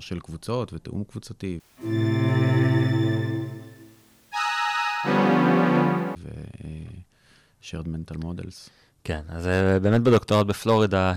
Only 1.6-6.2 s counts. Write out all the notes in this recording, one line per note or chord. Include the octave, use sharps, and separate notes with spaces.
A2 C3 E4 A6
G#5 A#5 D#6 E6 F#6
D3 F3 G3 B3 C#4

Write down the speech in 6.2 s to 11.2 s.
ו-shared mental models. כן, אז אה, באמת בדוקטורט בפלורידה